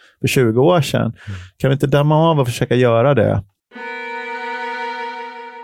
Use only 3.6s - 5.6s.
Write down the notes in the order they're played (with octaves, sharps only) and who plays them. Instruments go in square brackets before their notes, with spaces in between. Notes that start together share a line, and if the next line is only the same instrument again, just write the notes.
[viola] B3 A#4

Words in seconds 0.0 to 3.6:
för 20 år sedan? Kan vi inte damma av och försöka göra det?